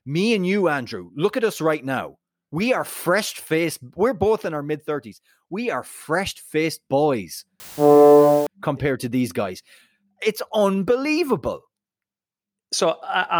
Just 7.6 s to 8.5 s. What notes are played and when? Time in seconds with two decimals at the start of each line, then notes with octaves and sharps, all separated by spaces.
7.79 D3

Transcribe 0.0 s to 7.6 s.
me and you, Andrew, look at us right now. We are fresh faced. We're both in our mid 30s. We are fresh faced boys